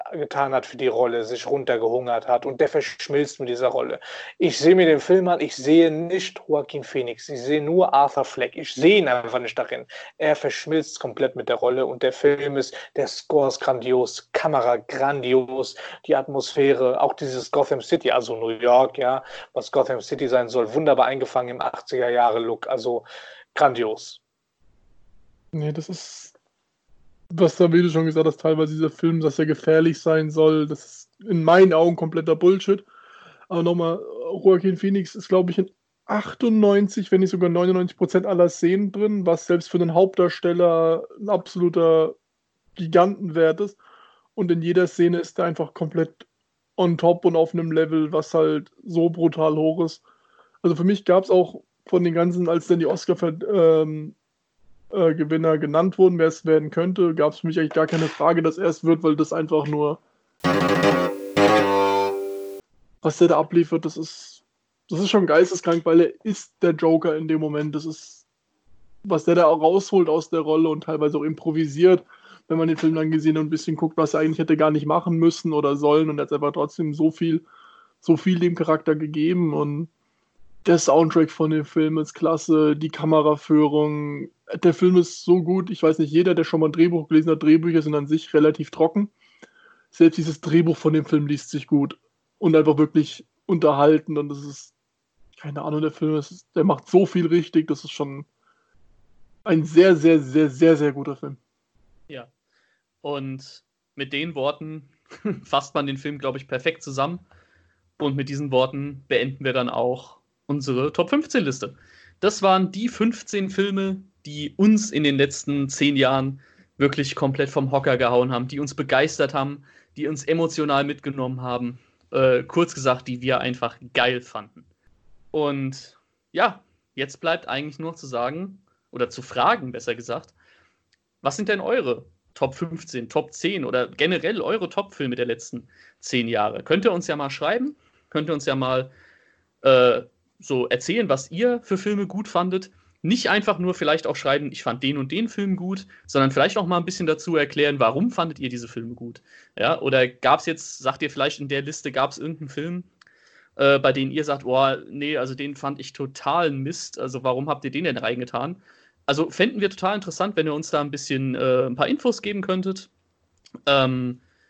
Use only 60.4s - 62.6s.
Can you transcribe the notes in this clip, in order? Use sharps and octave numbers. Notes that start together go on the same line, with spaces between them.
F2
G2
F2
G2
F2
G2
F2
G2
G#2
G2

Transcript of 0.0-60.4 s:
getan hat für die Rolle, sich runtergehungert hat und der verschmilzt mit dieser Rolle. Ich sehe mir den Film an, ich sehe nicht Joaquin Phoenix, ich sehe nur Arthur Fleck. Ich sehe ihn einfach nicht darin. Er verschmilzt komplett mit der Rolle und der Film ist, der Score ist grandios, Kamera grandios, die Atmosphäre, auch dieses Gotham City, also New York, ja, was Gotham City sein soll, wunderbar eingefangen im 80er Jahre Look, also grandios. Nee, das ist was da, wie du schon gesagt hast, teilweise dieser Film, dass er gefährlich sein soll, das ist in meinen Augen kompletter Bullshit. Aber nochmal, Joaquin Phoenix ist, glaube ich, in 98, wenn nicht sogar 99 Prozent aller Szenen drin, was selbst für einen Hauptdarsteller ein absoluter Gigantenwert ist. Und in jeder Szene ist er einfach komplett on top und auf einem Level, was halt so brutal hoch ist. Also für mich gab es auch von den ganzen, als dann die Oscar ähm, äh, Gewinner genannt wurden, wer es werden könnte, gab es für mich eigentlich gar keine Frage, dass er es wird, weil das einfach nur,